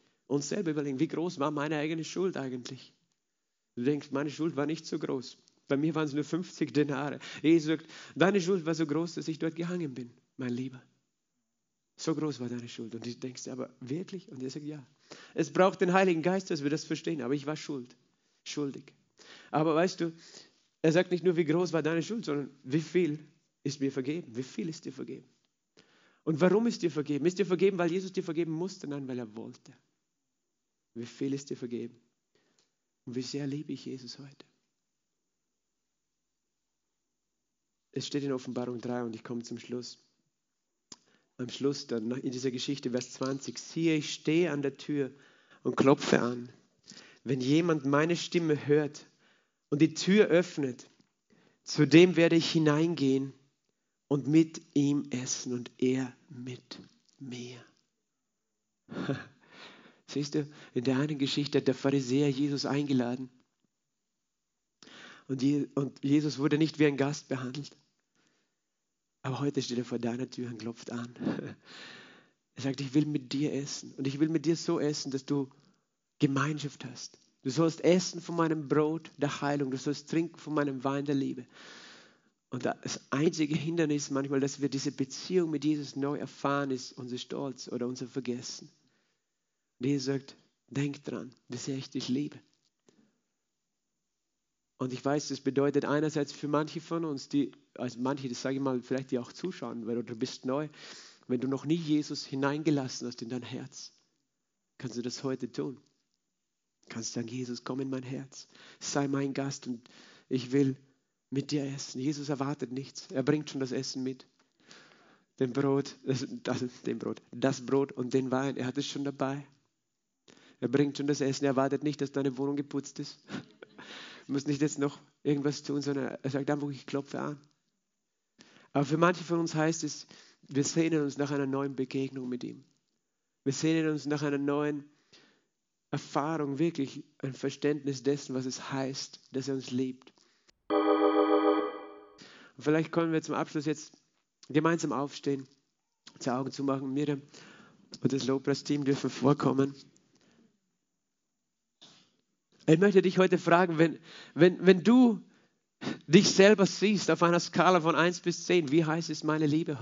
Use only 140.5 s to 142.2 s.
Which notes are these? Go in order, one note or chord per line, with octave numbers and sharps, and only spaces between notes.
D#4 G#4 B4 D5 G5 C#6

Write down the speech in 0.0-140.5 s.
Uns selber überlegen, wie groß war meine eigene Schuld eigentlich? Du denkst, meine Schuld war nicht so groß. Bei mir waren es nur 50 Denare. Jesus sagt, deine Schuld war so groß, dass ich dort gehangen bin, mein Lieber. So groß war deine Schuld. Und du denkst, aber wirklich? Und er sagt, ja. Es braucht den Heiligen Geist, dass wir das verstehen. Aber ich war schuld, schuldig. Aber weißt du, er sagt nicht nur, wie groß war deine Schuld, sondern wie viel ist mir vergeben? Wie viel ist dir vergeben? Und warum ist dir vergeben? Ist dir vergeben, weil Jesus dir vergeben musste? Nein, weil er wollte. Wie viel ist dir vergeben? Und wie sehr liebe ich Jesus heute? Es steht in Offenbarung 3 und ich komme zum Schluss. Am Schluss dann in dieser Geschichte, Vers 20, siehe, ich stehe an der Tür und klopfe an. Wenn jemand meine Stimme hört und die Tür öffnet, zu dem werde ich hineingehen und mit ihm essen und er mit mir. Siehst du, in der einen Geschichte hat der Pharisäer Jesus eingeladen. Und Jesus wurde nicht wie ein Gast behandelt. Aber heute steht er vor deiner Tür und klopft an. Er sagt, ich will mit dir essen. Und ich will mit dir so essen, dass du Gemeinschaft hast. Du sollst essen von meinem Brot der Heilung. Du sollst trinken von meinem Wein der Liebe. Und das einzige Hindernis manchmal, dass wir diese Beziehung mit Jesus neu erfahren, ist unser Stolz oder unser Vergessen. Und Jesus sagt, denk dran, sehr ich dich liebe. Und ich weiß, das bedeutet einerseits für manche von uns, die, also manche, das sage ich mal, vielleicht die auch zuschauen, weil du bist neu, wenn du noch nie Jesus hineingelassen hast in dein Herz, kannst du das heute tun. Kannst sagen, Jesus, komm in mein Herz, sei mein Gast und ich will mit dir essen. Jesus erwartet nichts, er bringt schon das Essen mit. Den Brot, das, das, den Brot, das Brot und den Wein, er hat es schon dabei. Er bringt schon das Essen. Er erwartet nicht, dass deine Wohnung geputzt ist. Du musst nicht jetzt noch irgendwas tun, sondern er sagt einfach, ich klopfe an. Aber für manche von uns heißt es, wir sehnen uns nach einer neuen Begegnung mit ihm. Wir sehnen uns nach einer neuen Erfahrung, wirklich ein Verständnis dessen, was es heißt, dass er uns liebt.